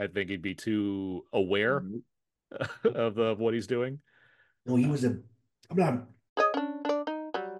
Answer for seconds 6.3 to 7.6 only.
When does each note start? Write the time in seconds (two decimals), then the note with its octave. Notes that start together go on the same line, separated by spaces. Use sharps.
6.37 G#4 C#5 D#5
6.54 C#4 D4
6.85 D4 D5
7.07 D#4
7.34 F#3 G3